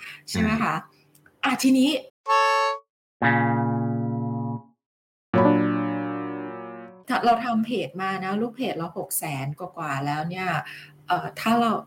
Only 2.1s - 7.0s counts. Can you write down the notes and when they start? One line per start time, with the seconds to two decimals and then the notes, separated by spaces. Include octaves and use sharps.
2.28 A4 C#5 C#6
3.22 A#2 C#3
5.34 A#2 F#3 C#5 B5
5.45 D4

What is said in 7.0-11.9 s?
เราทำเพจมานะลูกเพจเราหกแสนกว่าแล้วเนี่ยเอ่อถ้าเรา